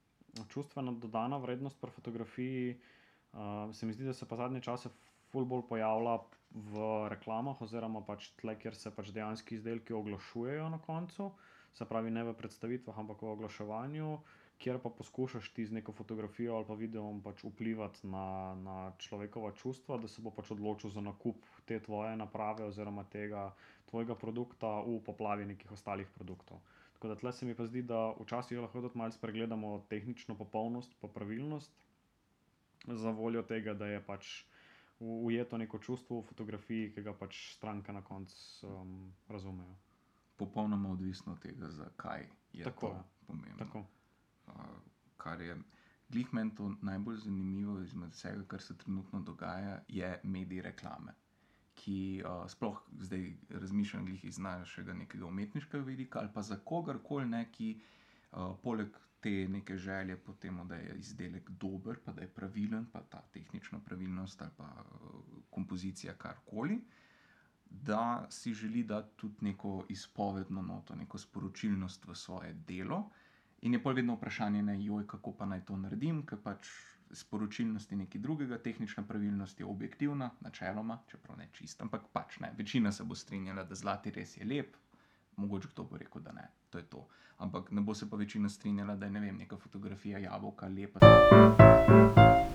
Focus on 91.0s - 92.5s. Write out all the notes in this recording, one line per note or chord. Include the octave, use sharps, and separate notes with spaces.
A1 D5
A2 G3
A1 E5
A2 G3
A1 F5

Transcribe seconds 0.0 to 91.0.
čustvena dodana vrednost pri fotografiji, uh, se mi zdi, da se pa zadnje čase ful bolj pojavlja v reklamah, oziroma pač tle, kjer se pač dejansko izdelki oglašujejo na koncu, se pravi ne v predstavitvah, ampak v oglaševanju. Ker pa poskušaš ti z neko fotografijo ali pa videom pač vplivati na, na človekova čustva, da se bo pač odločil za nakup te tvoje naprave oziroma tega tvojega produkta v poplavi nekih ostalih produktov. Tako da tle se mi pa zdi, da včasih lahko tudi malo spregledamo tehnično popolnost in pravilnost, za voljo tega, da je pač ujeto neko čustvo v fotografiji, ki ga pač stranke na koncu um, razumejo. Popolnoma odvisno od tega, zakaj je Tako, to pomembno. Tako. Uh, kar je glih meni to najbolj zanimivo izmed vsega, kar se trenutno dogaja, je medij reklame ki uh, sploh zdaj razmišljam iz našega nekega umetniškega vidika, ali pa za kogarkoli, ne, ki uh, poleg te neke želje po tem, da je izdelek dober, pa da je pravilen, pa ta tehnična pravilnost ali pa uh, kompozicija karkoli. Da si želi dati tudi neko izpovedno noto, neko sporočilnost v svoje delo, in je pa vedno vprašanje, ne, joj, kako pa naj to naredim, ker pač sporočilnosti nekaj drugega, tehnična pravilnost je objektivna, načeloma, čeprav ne čist, ampak pač ne. Večina se bo strinjala, da zlati res je lep, mogoče kdo bo rekel, da ne, to je to. Ampak ne bo se pa večina strinjala, da je ne vem, neka fotografija jabolka lepa,